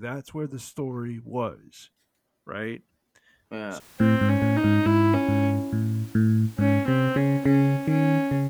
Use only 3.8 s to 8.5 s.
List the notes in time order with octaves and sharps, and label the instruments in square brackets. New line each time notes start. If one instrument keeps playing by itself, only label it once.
[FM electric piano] A2 [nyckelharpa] C4
[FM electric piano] G#2
[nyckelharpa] C#4
[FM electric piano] A2
[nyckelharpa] D#4
[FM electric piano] G#2
[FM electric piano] G#2 [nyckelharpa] E4
[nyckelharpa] C#4
[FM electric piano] G#2
A2
A2
[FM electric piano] G#2 [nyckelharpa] C#4
[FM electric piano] C3 [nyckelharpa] C4
[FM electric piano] C#3 [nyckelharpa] C#4
[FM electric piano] C#3 [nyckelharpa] C#4
[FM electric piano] D#3 [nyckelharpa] C#4
[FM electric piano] C#3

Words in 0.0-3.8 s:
That's where the story was, right? Yeah.